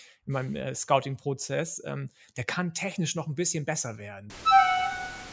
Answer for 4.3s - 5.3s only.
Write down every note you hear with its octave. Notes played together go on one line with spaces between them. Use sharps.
E6
G5
F#5